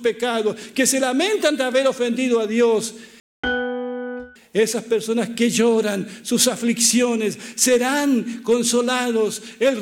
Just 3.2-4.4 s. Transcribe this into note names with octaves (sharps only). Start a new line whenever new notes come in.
B3 G5 F#6 G7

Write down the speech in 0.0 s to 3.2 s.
pecados, que se lamentan de haber ofendido a Dios